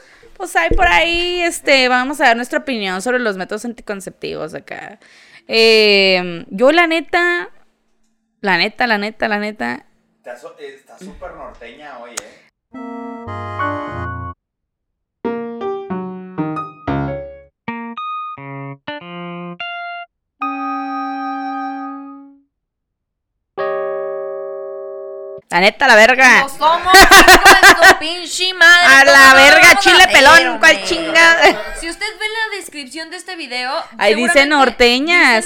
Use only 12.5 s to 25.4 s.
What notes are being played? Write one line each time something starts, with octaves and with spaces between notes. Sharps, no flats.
A#3 C4 E5
G2 F4 G#4 D#5
D4 C#6 F#6
F2 A#2
A#3
G4
F#3
D#3
D#6
C#2
C#5
A#3
D#6
C#3
D4
F3
F5
C#4 G5 D#6
G4 C#5 D#5